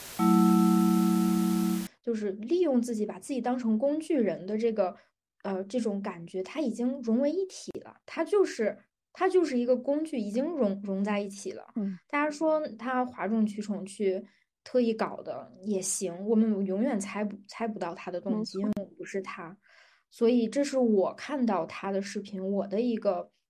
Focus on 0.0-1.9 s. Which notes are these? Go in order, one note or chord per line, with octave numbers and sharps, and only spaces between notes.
F#3 A3 E4 E6